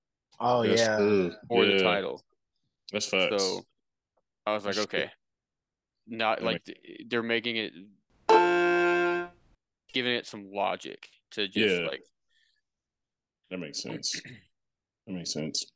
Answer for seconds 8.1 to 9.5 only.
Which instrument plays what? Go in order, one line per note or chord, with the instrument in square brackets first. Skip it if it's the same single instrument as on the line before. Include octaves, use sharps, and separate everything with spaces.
[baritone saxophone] F3 [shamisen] A4